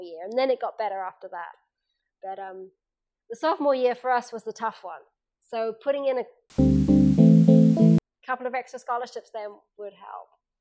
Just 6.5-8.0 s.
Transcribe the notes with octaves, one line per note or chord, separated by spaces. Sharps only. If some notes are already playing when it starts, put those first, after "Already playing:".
D2 D3 G3 C4
D2 D3 G3 C4
E3 A3 C4
E3 A3 C4
E3 A3 E4